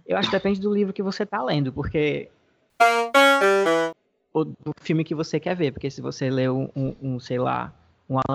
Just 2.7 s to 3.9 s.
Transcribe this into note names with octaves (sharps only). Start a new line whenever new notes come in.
A#3
C#4
G3
E3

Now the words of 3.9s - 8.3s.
Ou do filme que você quer ver, porque se você lê um, um, um sei lá, um